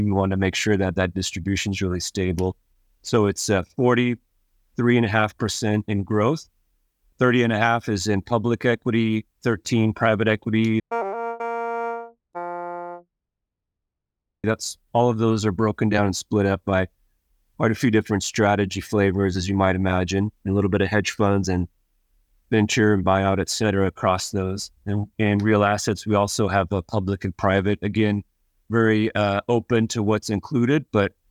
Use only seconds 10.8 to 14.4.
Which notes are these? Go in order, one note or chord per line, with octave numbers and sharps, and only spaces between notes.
A#3
G3
A#3
A#3
F3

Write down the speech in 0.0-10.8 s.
we want to make sure that that distribution is really stable. So it's uh, forty three and a half percent in growth, 30 and a half is in public equity, 13 private equity.